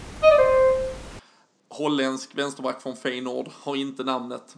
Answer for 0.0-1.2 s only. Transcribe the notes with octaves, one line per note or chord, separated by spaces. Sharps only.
D#5
D5
C5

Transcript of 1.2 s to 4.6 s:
holländsk vänsterback från Feyenoord. Har inte namnet.